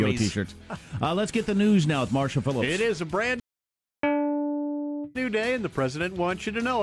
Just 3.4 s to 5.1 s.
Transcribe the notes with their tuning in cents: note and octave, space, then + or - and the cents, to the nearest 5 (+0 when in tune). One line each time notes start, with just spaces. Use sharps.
D4 -10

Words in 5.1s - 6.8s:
new day, and the president wants you to know